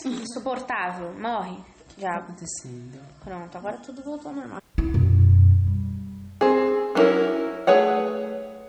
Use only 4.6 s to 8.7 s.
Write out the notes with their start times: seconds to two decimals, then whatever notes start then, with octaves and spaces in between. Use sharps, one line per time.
4.78 E4
4.94 F#2 B2
5.66 G3
6.41 C4 G#4
6.95 F#3 B3 C#4 E4 A#4
7.67 A3 G#4 B4 C#5 F#5